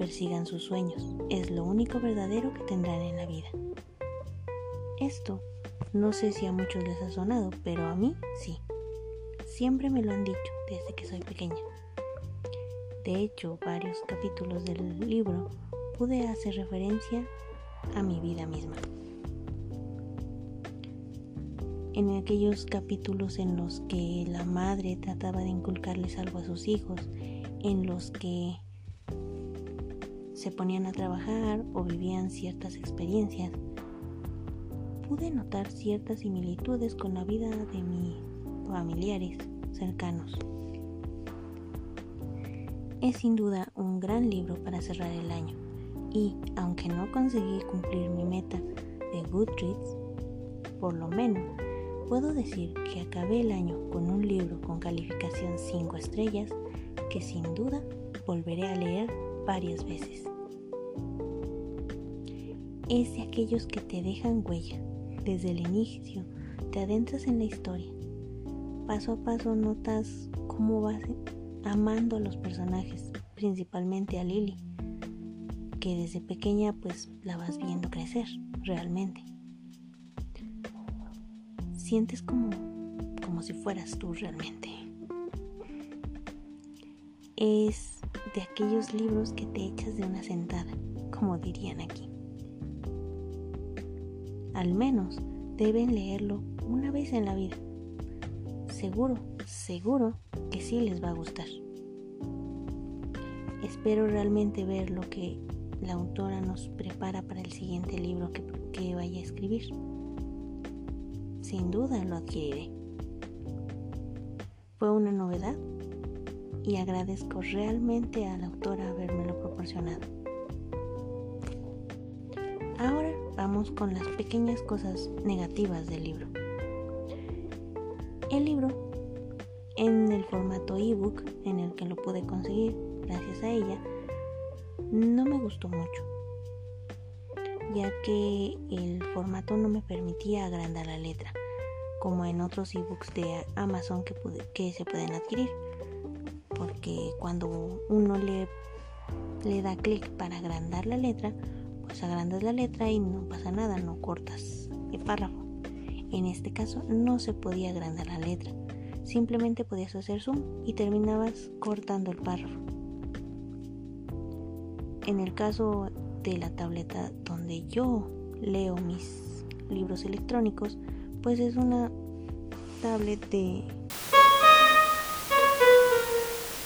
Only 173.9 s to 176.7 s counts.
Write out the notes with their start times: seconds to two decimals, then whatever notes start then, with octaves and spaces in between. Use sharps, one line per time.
174.13 C#5
174.42 D#5
175.31 C#5
175.60 B4
175.90 A#4